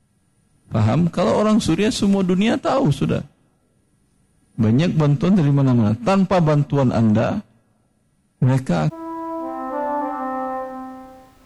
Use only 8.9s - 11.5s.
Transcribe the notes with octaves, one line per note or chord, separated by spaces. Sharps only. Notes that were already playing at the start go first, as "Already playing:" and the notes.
Already playing: E4
C4
D4
C4